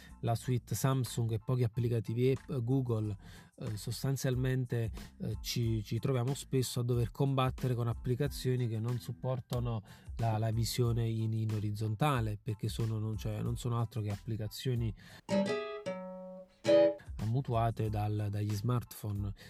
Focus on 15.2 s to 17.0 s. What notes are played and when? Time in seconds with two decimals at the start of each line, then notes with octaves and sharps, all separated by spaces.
15.29 D#2 G3 A#5
15.46 G4 G#4 E5
15.86 F#3
16.64 A2 C#3 E3 G#4 D5 D#5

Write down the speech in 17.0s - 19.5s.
mutuate dal, dagli smartphone,